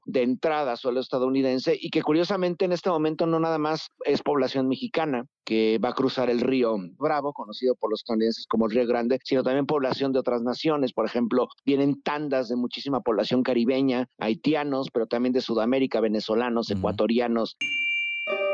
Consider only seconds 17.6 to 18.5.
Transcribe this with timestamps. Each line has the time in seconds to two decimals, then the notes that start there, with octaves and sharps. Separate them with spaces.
17.61 D7 F7
18.27 G4 D5 D#5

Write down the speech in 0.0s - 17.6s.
de entrada a suelo estadounidense y que curiosamente en este momento no nada más es población mexicana, Mexicana. Que va a cruzar el río Bravo, conocido por los estadounidenses como el Río Grande, sino también población de otras naciones. Por ejemplo, vienen tandas de muchísima población caribeña, haitianos, pero también de Sudamérica, venezolanos, ecuatorianos,